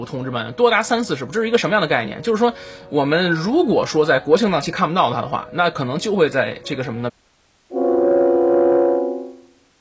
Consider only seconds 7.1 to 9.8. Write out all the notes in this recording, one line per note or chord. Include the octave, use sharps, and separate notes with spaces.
C4 C#4 F4 F#4 B4 C#5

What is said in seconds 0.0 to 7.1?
同志们，多达三四十部，这是一个什么样的概念？就是说，我们如果说在国庆档期看不到它的话，那可能就会在这个什么呢？